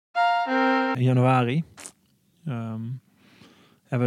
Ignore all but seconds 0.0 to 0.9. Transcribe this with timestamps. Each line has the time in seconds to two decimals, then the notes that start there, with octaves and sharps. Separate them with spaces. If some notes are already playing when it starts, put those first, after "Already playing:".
0.15 F5 A#5
0.48 C4 A#4